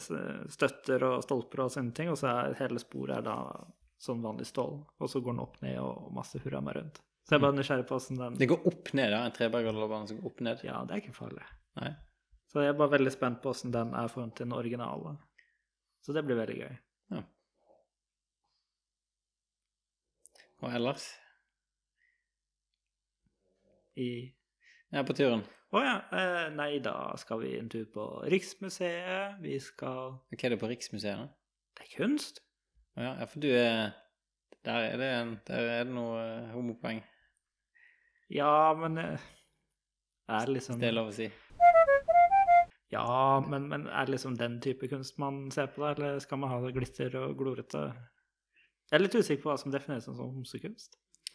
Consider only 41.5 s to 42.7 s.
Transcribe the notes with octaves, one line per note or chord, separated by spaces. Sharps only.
F5
E5
C#5
E5
F5
G5
F5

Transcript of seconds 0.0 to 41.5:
støtter og stolper og sånne ting, og så er hele sporet er da sånn vanlig stål, og så går den opp ned og masse hurra meg rundt. Så jeg bare nysgjerrig på åssen den Det går opp ned, ja. En treberg-og-dal-bane som går opp ned. Ja, det er ikke farlig. Nei. Så jeg er bare veldig spent på hvordan den er forhånd til den originale. Så det blir veldig gøy. Og ellers? I Ja, på turen. Å ja. Eh, nei, da skal vi en tur på Riksmuseet. Vi skal Hva er det på Riksmuseet? da? Det er kunst. Å Ja, ja, for du er Der er det, en, der er det noe eh, homopoeng. Ja, men eh, Er det liksom Det er lov å si.